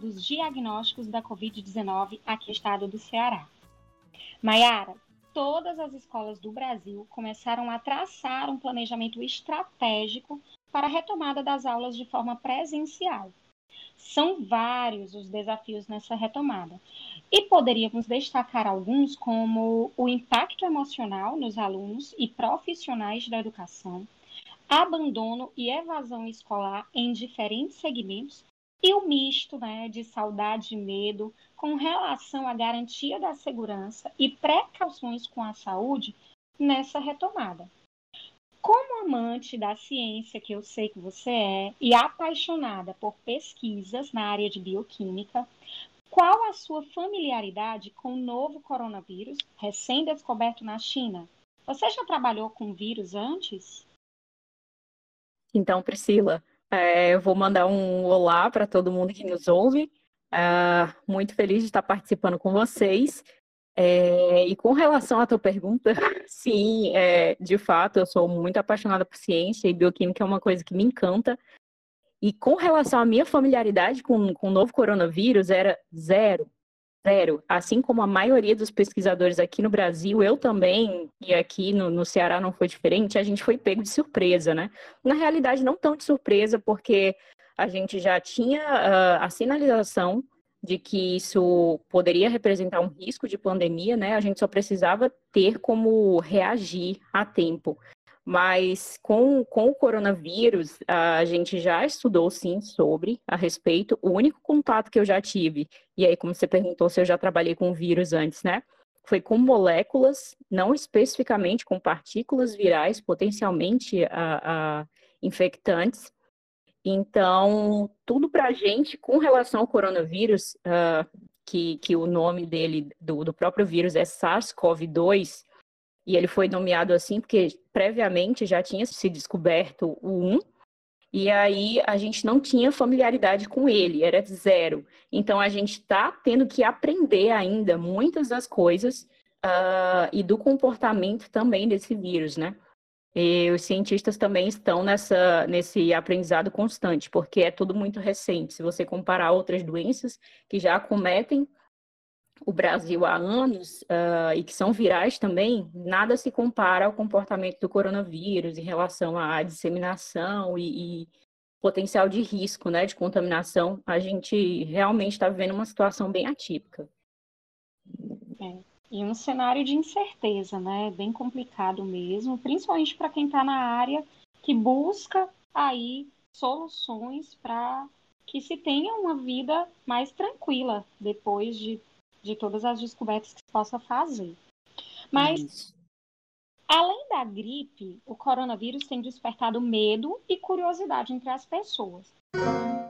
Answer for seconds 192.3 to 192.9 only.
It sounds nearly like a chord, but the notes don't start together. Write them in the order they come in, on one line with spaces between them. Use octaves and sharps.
F#4 A#4 C4 A#3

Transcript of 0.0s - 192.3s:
dos Diagnósticos da Covid-19 aqui no estado do Ceará. Maiara, todas as escolas do Brasil começaram a traçar um planejamento estratégico para a retomada das aulas de forma presencial. São vários os desafios nessa retomada. E poderíamos destacar alguns, como o impacto emocional nos alunos e profissionais da educação, abandono e evasão escolar em diferentes segmentos e o misto né, de saudade e medo com relação à garantia da segurança e precauções com a saúde nessa retomada. Como amante da ciência, que eu sei que você é, e apaixonada por pesquisas na área de bioquímica, qual a sua familiaridade com o novo coronavírus recém-descoberto na China? Você já trabalhou com vírus antes? Então, Priscila, é, vou mandar um olá para todo mundo que nos ouve. Uh, muito feliz de estar participando com vocês. É, e com relação à tua pergunta, sim, é, de fato, eu sou muito apaixonada por ciência e bioquímica é uma coisa que me encanta. E com relação à minha familiaridade com, com o novo coronavírus, era zero. Zero. Assim como a maioria dos pesquisadores aqui no Brasil, eu também, e aqui no, no Ceará não foi diferente, a gente foi pego de surpresa, né? Na realidade, não tão de surpresa, porque a gente já tinha uh, a sinalização de que isso poderia representar um risco de pandemia, né? A gente só precisava ter como reagir a tempo. Mas com, com o coronavírus, a gente já estudou sim sobre a respeito. O único contato que eu já tive, e aí, como você perguntou se eu já trabalhei com vírus antes, né? Foi com moléculas, não especificamente com partículas virais, potencialmente a, a infectantes, então, tudo para a gente, com relação ao coronavírus, uh, que, que o nome dele, do, do próprio vírus, é SARS-CoV-2, e ele foi nomeado assim porque previamente já tinha se descoberto o 1, e aí a gente não tinha familiaridade com ele, era zero. Então a gente está tendo que aprender ainda muitas das coisas uh, e do comportamento também desse vírus, né? E os cientistas também estão nessa, nesse aprendizado constante, porque é tudo muito recente. Se você comparar outras doenças que já acometem o Brasil há anos uh, e que são virais também, nada se compara ao comportamento do coronavírus em relação à disseminação e, e potencial de risco né, de contaminação. A gente realmente está vivendo uma situação bem atípica. É. E um cenário de incerteza, né? Bem complicado mesmo, principalmente para quem está na área que busca aí soluções para que se tenha uma vida mais tranquila depois de, de todas as descobertas que se possa fazer. Mas, Isso. além da gripe, o coronavírus tem despertado medo e curiosidade entre as pessoas,